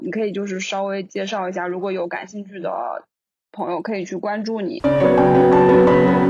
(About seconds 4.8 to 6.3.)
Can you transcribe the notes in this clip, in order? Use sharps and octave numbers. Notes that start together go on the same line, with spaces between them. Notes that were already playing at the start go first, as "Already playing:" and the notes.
C#3 D5
F#3 B3 C#5
C#3 G5
F#3 B3
C#3 A5
F#3 B3
C#3 B5
F#3 B3